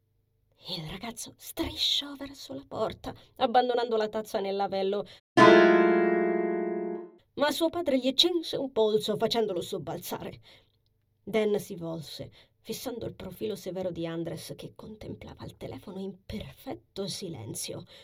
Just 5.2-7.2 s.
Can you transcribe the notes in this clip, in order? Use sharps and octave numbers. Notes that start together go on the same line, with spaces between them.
F#3 G#3 A3 E4 F4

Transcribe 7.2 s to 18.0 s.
ma suo padre gli cinse un polso facendolo sobbalzare. Dan si volse, fissando il profilo severo di Andres che contemplava il telefono in perfetto silenzio,